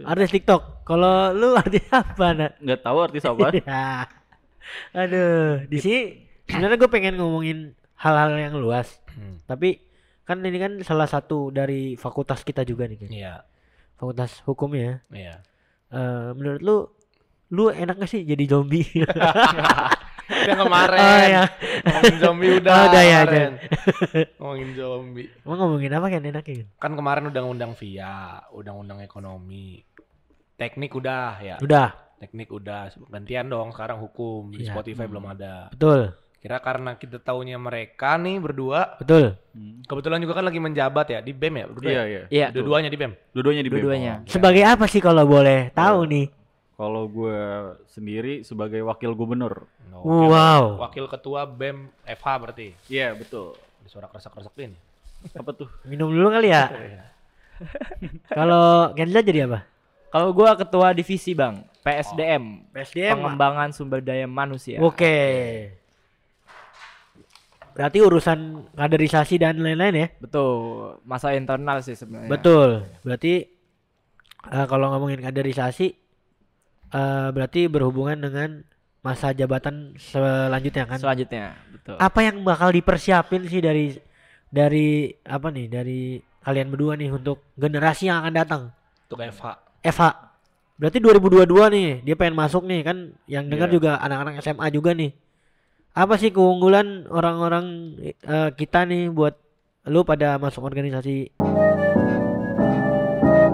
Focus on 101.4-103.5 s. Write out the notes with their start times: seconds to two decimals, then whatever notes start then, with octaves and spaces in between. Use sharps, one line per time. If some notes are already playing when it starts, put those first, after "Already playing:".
Already playing: F#2 D#3 G#3
101.53 D#5
101.75 D5
101.95 B1 A2 F#3 B3 D4 C#5
102.17 D5
102.37 C#5
102.53 C#5
102.58 C2 C3 D#3 G#3 D5
103.22 D#2 C#3 E3 G3 D#5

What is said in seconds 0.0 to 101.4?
Artis TikTok. Kalau lu artis apa, Nak? Nggak tahu artis apa. Ya. Aduh, di sini sebenarnya gue pengen ngomongin hal-hal yang luas. Hmm. Tapi kan ini kan salah satu dari fakultas kita juga nih, kan. Iya. Fakultas hukum ya. Iya. Eh, menurut lu lu enak gak sih jadi zombie? Yang kemarin. Oh, ya. Ngomongin zombie udah. Oh, udah ya, kemarin. Ngomongin zombie. Emang ngomongin apa kan enaknya? Kan? Kan kemarin udah ngundang via, udah ngundang ekonomi. Teknik udah ya. Udah, Teknik udah. Gantian dong sekarang hukum di Iya. Spotify belum ada. betul. Kira karena kita taunya mereka nih berdua. Betul. Hmm. Kebetulan juga kan lagi menjabat ya di BEM ya. berdua Iya, ya? iya. iya Dua-duanya di BEM. Dua-duanya di BEM. dua-duanya Sebagai apa sih kalau boleh tahu nih? Kalau gue sendiri sebagai wakil gubernur. No, Wow. Wakil ketua BEM FH berarti. Iya, betul. Ada suara kresek-kresek ini. Apa tuh? Minum dulu kali ya. Kalau Kenza jadi apa? kalau gua ketua divisi bang PSDM PSDM. pengembangan sumber daya manusia Oke. Berarti urusan kaderisasi dan lain-lain ya? betul masa internal sih sebenarnya Betul. Berarti eh, kalau ngomongin kaderisasi eh, berarti berhubungan dengan masa jabatan selanjutnya kan? selanjutnya betul Apa yang bakal dipersiapin sih dari dari apa nih? Dari kalian berdua nih untuk generasi yang akan datang? Untuk FH. FH. Berarti 2022 nih, dia pengen masuk nih kan yang dengar Iya. juga anak-anak SMA juga nih. Apa sih keunggulan orang-orang eh, kita nih buat lu pada masuk organisasi